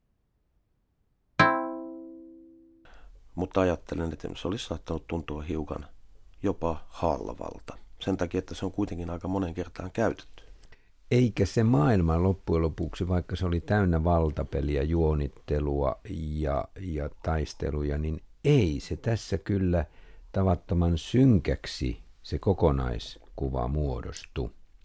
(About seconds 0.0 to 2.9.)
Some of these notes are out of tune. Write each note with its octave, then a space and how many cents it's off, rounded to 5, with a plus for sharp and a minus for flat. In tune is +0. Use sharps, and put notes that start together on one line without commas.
C4 +0 E4 +0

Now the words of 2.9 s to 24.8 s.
Mutta ajattelen, että se olisi saattanut tuntua hiukan jopa halvalta. Sen takia, että se on kuitenkin aika monen kertaan käytetty. Eikä se maailma loppujen lopuksi, vaikka se oli täynnä valtapeliä, juonittelua ja, ja taisteluja, niin ei se tässä kyllä tavattoman synkäksi se kokonaiskuva muodostu.